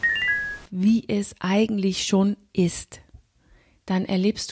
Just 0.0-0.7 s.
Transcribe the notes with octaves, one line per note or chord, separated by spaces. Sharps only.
A#6
A6
F7
B6
G#6